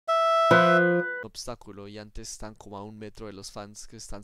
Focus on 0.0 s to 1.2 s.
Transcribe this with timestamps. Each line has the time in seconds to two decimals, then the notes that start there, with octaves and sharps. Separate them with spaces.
0.08 E5
0.51 F3 B4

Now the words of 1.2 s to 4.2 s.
obstáculo y antes están como a un metro de los fans que están